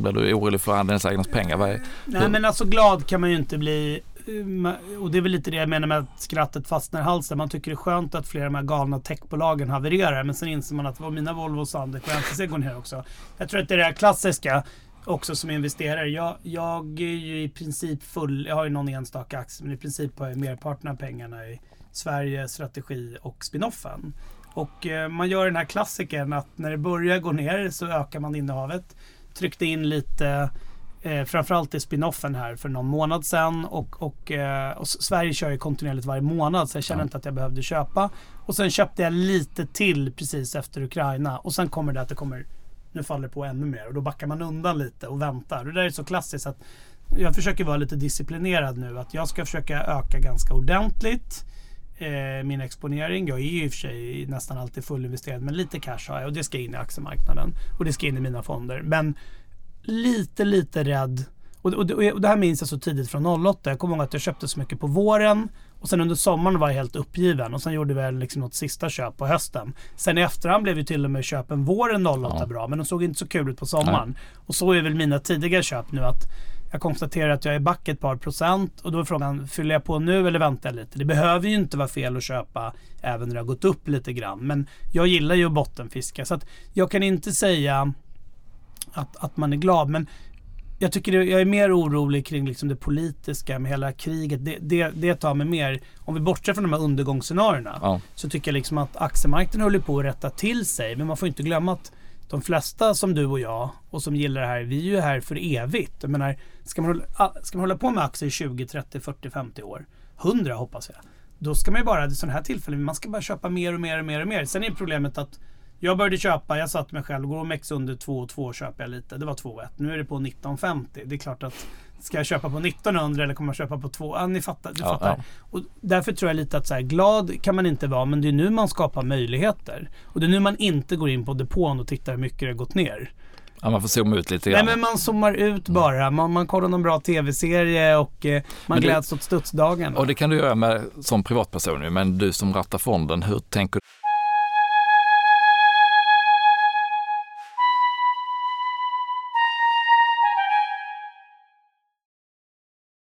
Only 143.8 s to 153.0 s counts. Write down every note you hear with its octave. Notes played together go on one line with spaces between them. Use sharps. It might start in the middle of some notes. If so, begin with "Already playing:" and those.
G#5
B5
B5
A#5
G#5
G5
G#5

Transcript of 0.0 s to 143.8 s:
Blir du orolig för andelsägarnas pengar? Vad är, Nej men alltså glad kan man ju inte bli. Eh, och det är väl lite det jag menar med att skrattet fastnar i halsen. Man tycker det är skönt att flera av de här galna techbolagen havererar. Men sen inser man att vad mina Volvo, Sandvik och NCC går ner också. Jag tror att det är det här klassiska också som investerare. Jag, jag är ju i princip full. Jag har ju någon enstaka aktie men i princip har jag merparten av pengarna i Sverige, strategi och spinoffen. Och eh, man gör den här klassikern att när det börjar gå ner så ökar man innehavet. Tryckte in lite eh, framförallt i spinoffen här för någon månad sedan. Och, och, eh, och Sverige kör ju kontinuerligt varje månad så jag känner ja. inte att jag behövde köpa. Och sen köpte jag lite till precis efter Ukraina. Och sen kommer det att det kommer nu faller det på ännu mer och då backar man undan lite och väntar. Och det där är så klassiskt att jag försöker vara lite disciplinerad nu. Att jag ska försöka öka ganska ordentligt eh, min exponering. Jag är ju i och för sig nästan alltid fullinvesterad men lite cash har jag och det ska in i aktiemarknaden. Och det ska in i mina fonder. Men lite, lite rädd. Och, och, och det här minns jag så tidigt från 08. Jag kommer ihåg att jag köpte så mycket på våren och sen under sommaren var jag helt uppgiven och sen gjorde vi liksom något sista köp på hösten. Sen i efterhand blev ju till och med köpen våren 08 ja. bra men de såg inte så kul ut på sommaren. Nej. Och så är väl mina tidiga köp nu att jag konstaterar att jag är back ett par procent och då är frågan, fyller jag på nu eller väntar jag lite? Det behöver ju inte vara fel att köpa även när det har gått upp lite grann. Men jag gillar ju att bottenfiska så att jag kan inte säga att, att man är glad. Men jag tycker det, jag är mer orolig kring liksom det politiska med hela kriget. Det, det, det tar mig mer, om vi bortser från de här undergångsscenarierna, ja. så tycker jag liksom att aktiemarknaden håller på att rätta till sig. Men man får inte glömma att de flesta som du och jag och som gillar det här, vi är ju här för evigt. Jag menar, ska man, hålla, ah, ska man hålla på med aktier i 20, 30, 40, 50 år, 100 hoppas jag. Då ska man ju bara, i sådana här tillfällen, man ska bara köpa mer och mer och mer och mer. Sen är problemet att jag började köpa, jag satte mig själv, går OMX under 2,2 köper jag lite. Det var 2,1. Nu är det på 19,50. Det är klart att ska jag köpa på 1900 eller kommer jag köpa på 2? Ja, ni fattar. Du ja, fattar. Ja. Och därför tror jag lite att så här, glad kan man inte vara, men det är nu man skapar möjligheter. Och det är nu man inte går in på depån och tittar hur mycket det har gått ner. Ja, man får zooma ut lite grann. Nej, men man zoomar ut bara. Man, man kollar någon bra tv-serie och eh, man gläds åt studsdagen. Och det kan du göra med, som privatperson men du som rattar fonden, hur tänker